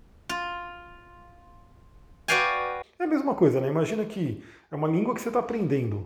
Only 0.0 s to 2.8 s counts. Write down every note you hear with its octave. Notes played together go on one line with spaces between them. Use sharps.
F4
F#4 B4 D5 F5 G5 G#5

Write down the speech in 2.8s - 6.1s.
É a mesma coisa, né? Imagina que é uma língua que você está aprendendo.